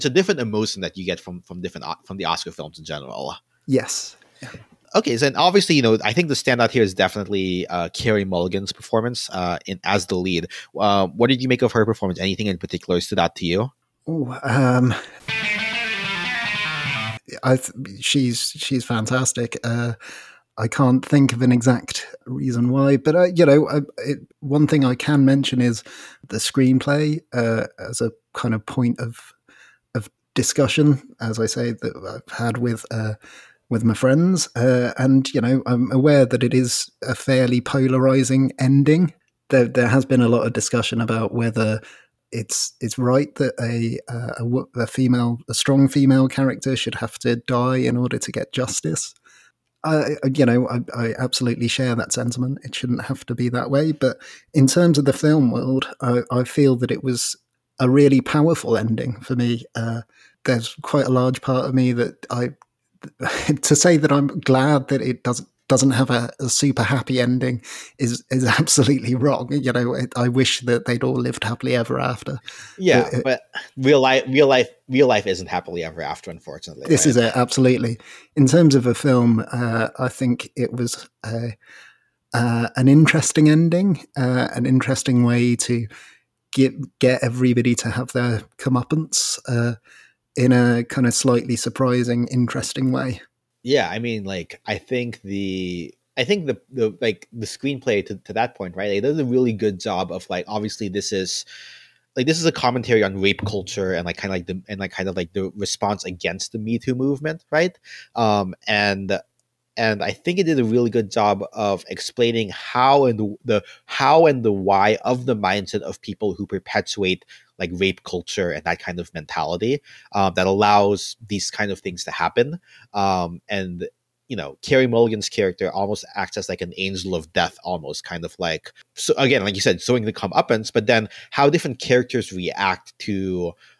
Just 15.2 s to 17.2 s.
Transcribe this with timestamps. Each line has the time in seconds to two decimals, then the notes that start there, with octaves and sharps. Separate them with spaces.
15.29 A3
15.43 G#3
15.59 A3
15.73 A#3
15.84 A3
15.94 G3
16.05 G3
16.15 F3
16.25 B3
16.34 A#3
16.45 G#3
16.56 G#3
16.65 D#3
16.76 D3
16.86 C#3
16.95 A2